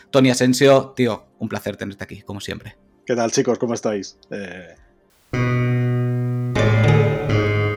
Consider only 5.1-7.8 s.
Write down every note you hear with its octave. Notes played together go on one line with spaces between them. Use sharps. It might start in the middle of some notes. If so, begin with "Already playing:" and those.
B2
A2 G#3 D5
D3 G#4
G#2